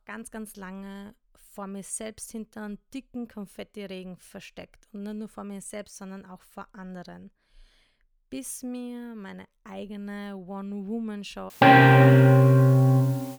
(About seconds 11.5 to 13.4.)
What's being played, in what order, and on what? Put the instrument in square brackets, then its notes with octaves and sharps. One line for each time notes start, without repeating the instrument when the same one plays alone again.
[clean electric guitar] C3 C#4 A#4 C5 G5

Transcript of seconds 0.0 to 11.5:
ganz, ganz lange vor mir selbst hinter einem dicken Konfettiregen versteckt. Und nicht nur vor mir selbst, sondern auch vor anderen bis mir meine eigene One-Woman-Show